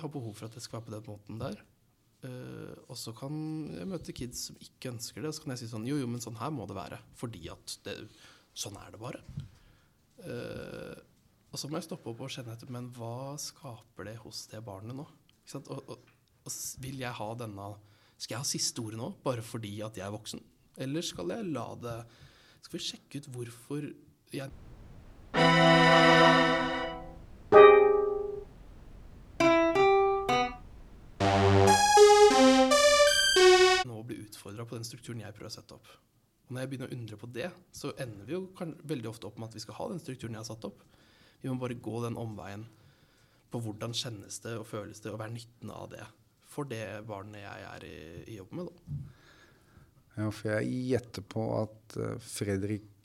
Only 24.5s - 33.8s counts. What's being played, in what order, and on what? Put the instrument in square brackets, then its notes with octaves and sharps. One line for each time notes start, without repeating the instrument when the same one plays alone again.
[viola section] E3 C4 F#5 B5
[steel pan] G4 G#4 D#5
[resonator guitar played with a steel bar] E4
G4
B3
[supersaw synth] G2
G#5
G#4
C4
D5
G6
F#4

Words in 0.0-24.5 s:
har behov for at det skal være på den måten der. Uh, og så kan jeg møte kids som ikke ønsker det, og så kan jeg si sånn Jo, jo, men sånn her må det være. Fordi at det, sånn er det bare. Uh, og så må jeg stoppe opp og kjenne etter Men hva skaper det hos det barnet nå? Og, og, vil jeg ha denne Skal jeg ha siste ordet nå, bare fordi at jeg er voksen? Eller skal jeg la det Skal vi sjekke ut hvorfor jeg